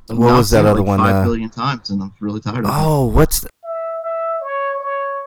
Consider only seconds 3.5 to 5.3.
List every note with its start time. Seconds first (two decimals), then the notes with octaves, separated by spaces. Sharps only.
3.64 E5
4.02 E5
4.41 C#5
4.80 C#5